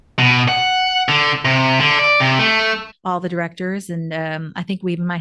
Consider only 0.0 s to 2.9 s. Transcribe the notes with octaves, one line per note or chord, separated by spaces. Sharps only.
B2
F#5
D3
C3
D3
D5
C3
A3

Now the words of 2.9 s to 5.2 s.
all the directors. And um, I think we might